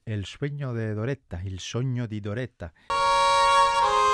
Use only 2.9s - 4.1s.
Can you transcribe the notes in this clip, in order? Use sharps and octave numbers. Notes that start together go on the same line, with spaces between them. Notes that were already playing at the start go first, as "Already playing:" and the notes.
Already playing: A#4 C#5
G#4 C5